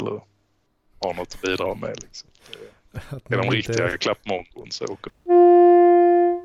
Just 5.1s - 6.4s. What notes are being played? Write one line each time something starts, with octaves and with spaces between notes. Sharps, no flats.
F4